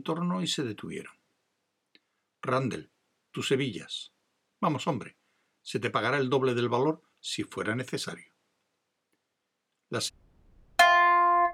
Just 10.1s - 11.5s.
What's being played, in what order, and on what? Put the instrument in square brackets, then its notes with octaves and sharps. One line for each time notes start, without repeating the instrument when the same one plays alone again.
[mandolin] F4